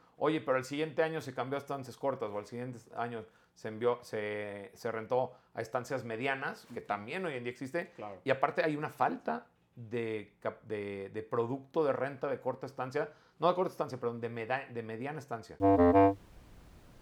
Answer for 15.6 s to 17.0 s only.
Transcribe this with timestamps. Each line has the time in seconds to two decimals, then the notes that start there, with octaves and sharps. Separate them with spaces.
15.61 G2
15.77 F2
15.93 G2